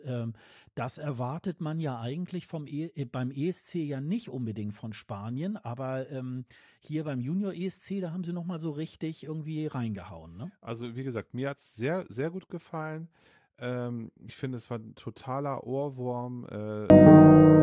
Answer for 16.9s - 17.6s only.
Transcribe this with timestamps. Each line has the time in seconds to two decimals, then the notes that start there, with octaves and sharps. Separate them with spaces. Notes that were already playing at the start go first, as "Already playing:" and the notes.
Already playing: G1 F#3 D#4
17.06 D#3